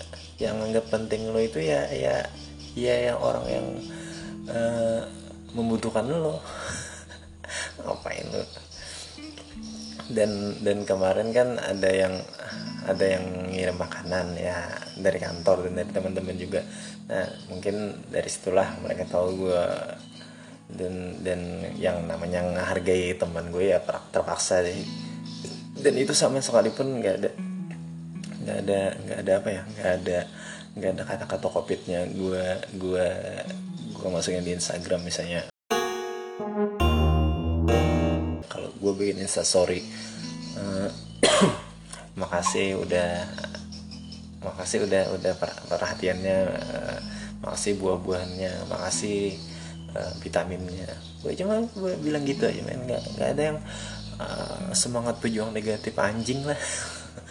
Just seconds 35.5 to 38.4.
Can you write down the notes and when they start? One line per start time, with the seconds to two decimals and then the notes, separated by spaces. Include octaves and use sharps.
35.71 A#3 F#4 G#4
36.39 G#3
36.80 D#2 F4
37.36 E2
37.68 A#2 D#3